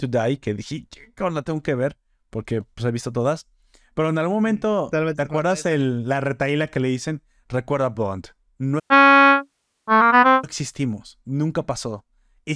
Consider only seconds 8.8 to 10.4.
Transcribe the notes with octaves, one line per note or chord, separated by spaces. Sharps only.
C#4
A3
A#3
B3
C4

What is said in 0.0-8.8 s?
to Die, que dije, la tengo que ver? Porque pues he visto todas. Pero en algún momento, ¿te acuerdas el, la retaíla que le dicen? Recuerda Bond, no